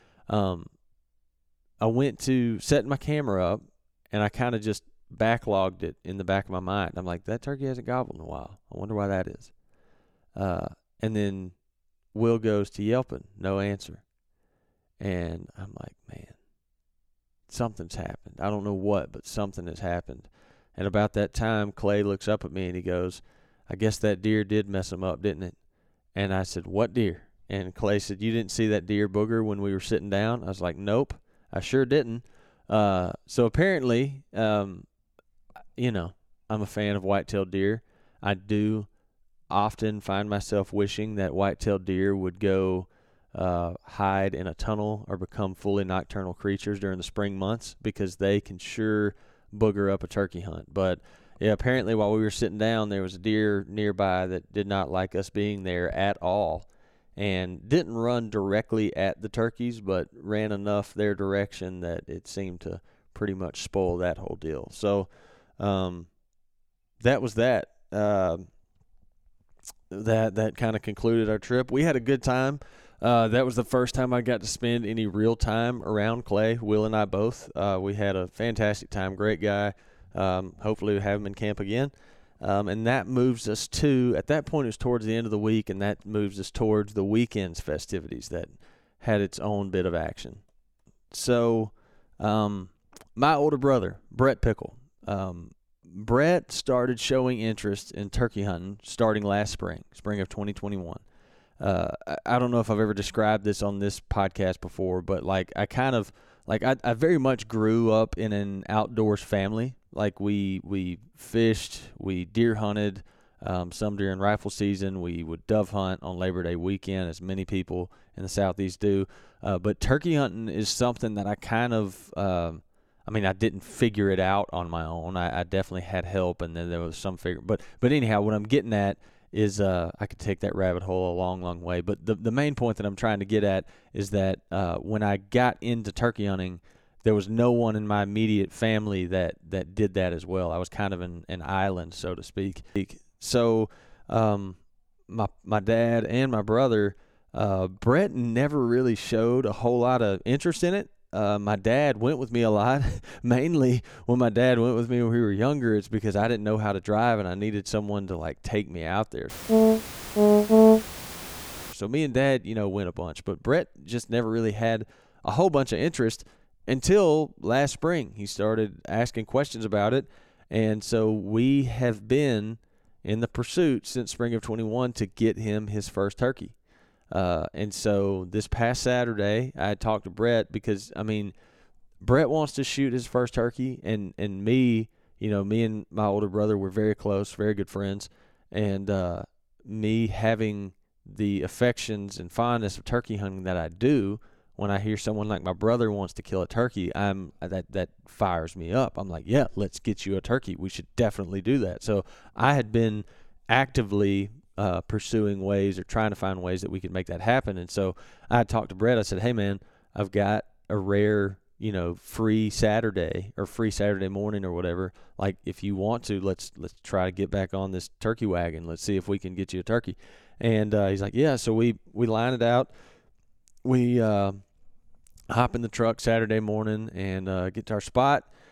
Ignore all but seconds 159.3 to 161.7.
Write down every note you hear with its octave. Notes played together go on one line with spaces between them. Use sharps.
A3
G#3
A3